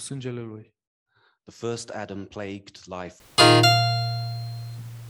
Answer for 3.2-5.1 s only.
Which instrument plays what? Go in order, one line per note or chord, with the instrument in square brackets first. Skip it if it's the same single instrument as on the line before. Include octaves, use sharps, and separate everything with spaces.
[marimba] A#2 [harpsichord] D#3 F4 G#4
[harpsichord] F5